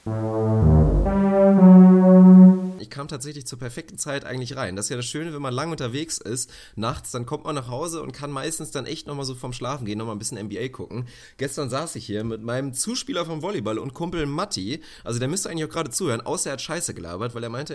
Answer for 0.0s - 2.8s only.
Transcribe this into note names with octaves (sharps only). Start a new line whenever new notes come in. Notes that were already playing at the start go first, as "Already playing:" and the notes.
A2
D#2
G1
G3
F#3